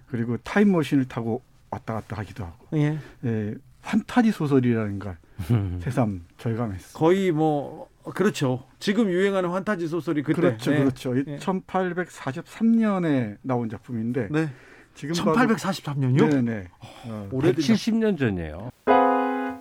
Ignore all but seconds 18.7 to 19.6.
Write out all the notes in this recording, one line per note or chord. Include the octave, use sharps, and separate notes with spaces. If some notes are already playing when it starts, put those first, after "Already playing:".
C4 G#4 B4 C5 F5 F#5